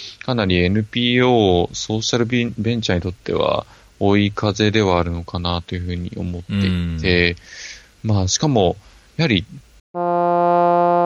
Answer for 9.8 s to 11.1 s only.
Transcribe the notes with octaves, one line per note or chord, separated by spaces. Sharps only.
F3